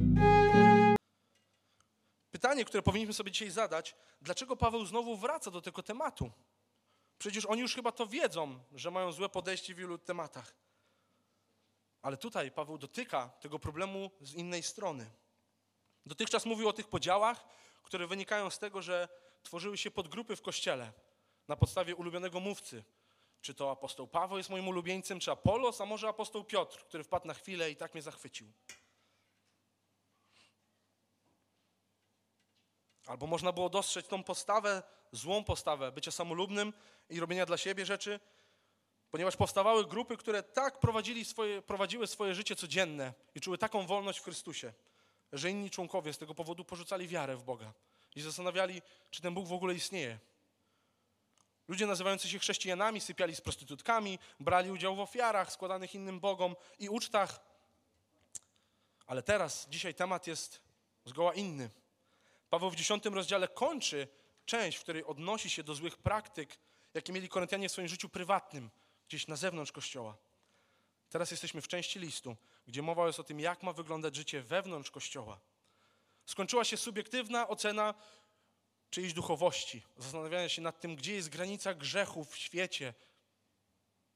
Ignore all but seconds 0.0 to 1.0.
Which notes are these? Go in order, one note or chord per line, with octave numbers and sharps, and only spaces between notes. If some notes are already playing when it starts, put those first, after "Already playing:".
Already playing: G1 G2 D#3 F#3 B3
G#4
A#2 F#3 A3 C#4 G#4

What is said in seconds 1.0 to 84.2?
Pytanie, które powinniśmy sobie dzisiaj zadać, dlaczego Paweł znowu wraca do tego tematu? Przecież oni już chyba to wiedzą, że mają złe podejście w wielu tematach. Ale tutaj Paweł dotyka tego problemu z innej strony. Dotychczas mówił o tych podziałach, które wynikają z tego, że tworzyły się podgrupy w kościele na podstawie ulubionego mówcy. Czy to apostoł Paweł jest moim ulubieńcem, czy Apolos, a może apostoł Piotr, który wpadł na chwilę i tak mnie zachwycił. Albo można było dostrzec tą postawę, złą postawę bycia samolubnym i robienia dla siebie rzeczy, ponieważ powstawały grupy, które tak swoje, prowadziły swoje życie codzienne i czuły taką wolność w Chrystusie, że inni członkowie z tego powodu porzucali wiarę w Boga i zastanawiali, czy ten Bóg w ogóle istnieje. Ludzie nazywający się chrześcijanami sypiali z prostytutkami, brali udział w ofiarach składanych innym Bogom i ucztach. Ale teraz, dzisiaj temat jest zgoła inny. Paweł w dziesiątym rozdziale kończy część, w której odnosi się do złych praktyk, jakie mieli Koryntianie w swoim życiu prywatnym, gdzieś na zewnątrz Kościoła. Teraz jesteśmy w części listu, gdzie mowa jest o tym, jak ma wyglądać życie wewnątrz Kościoła. Skończyła się subiektywna ocena czyjejś duchowości, zastanawiania się nad tym, gdzie jest granica grzechu w świecie